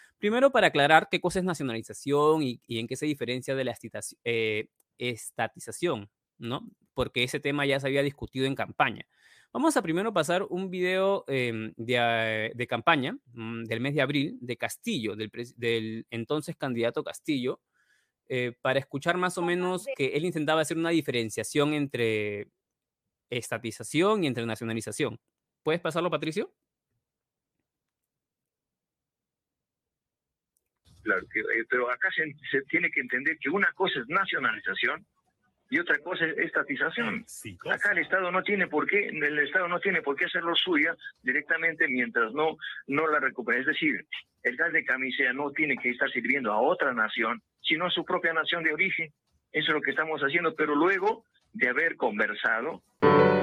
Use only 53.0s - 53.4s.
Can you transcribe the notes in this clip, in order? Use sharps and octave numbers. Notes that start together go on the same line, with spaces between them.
G2 D3 F#3 A4
B4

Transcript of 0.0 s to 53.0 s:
Primero, para aclarar qué cosa es nacionalización y, en qué se diferencia de la eh, estatización, ¿no? Porque ese tema ya se había discutido en campaña. Vamos a primero pasar un video em, de, de, campaña mm, del mes de abril de Castillo, del, del entonces candidato Castillo, eh, para escuchar más o menos que él intentaba hacer una diferenciación entre estatización y entre nacionalización. ¿Puedes pasarlo, Patricio? Claro, eh, pero acá se, tiene que entender que una cosa es nacionalización y otra cosa es estatización. Acá el Estado no tiene por qué, el Estado no tiene por qué hacerlo suya directamente mientras no, no la recupere. Es decir, el gas de camisea no tiene que estar sirviendo a otra nación, sino a su propia nación de origen. Eso es lo que estamos haciendo, pero luego de haber conversado